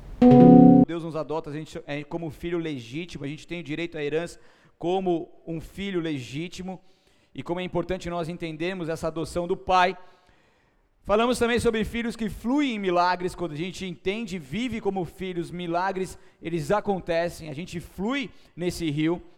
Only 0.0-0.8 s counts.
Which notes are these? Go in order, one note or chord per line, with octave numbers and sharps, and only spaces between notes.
B3
C#3
F3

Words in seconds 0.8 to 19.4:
Deus nos adota, a gente é como filho legítimo, a gente tem direito à herança como um filho legítimo, e como é importante nós entendermos essa adoção do Pai. Falamos também sobre filhos que fluem em milagres, quando a gente entende e vive como filhos, milagres, eles acontecem, a gente flui nesse rio,